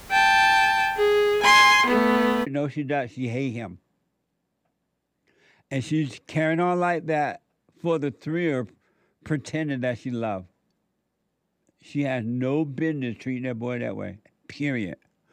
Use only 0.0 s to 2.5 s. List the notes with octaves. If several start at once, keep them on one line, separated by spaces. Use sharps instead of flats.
G5 A5
G#4
G#5 C6
A3 B3